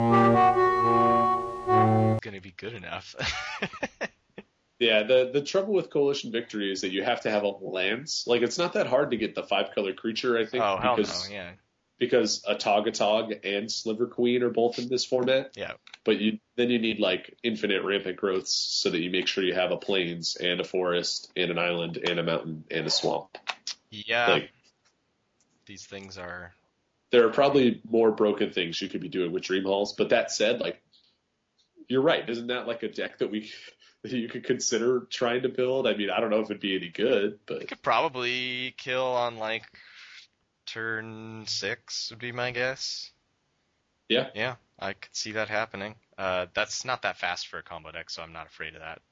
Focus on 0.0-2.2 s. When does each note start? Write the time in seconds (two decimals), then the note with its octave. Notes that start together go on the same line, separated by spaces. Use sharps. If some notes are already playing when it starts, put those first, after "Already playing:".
Already playing: A#2
0.11 G4
0.34 F#4
0.56 F#4
0.79 A#2
1.67 A2 F#4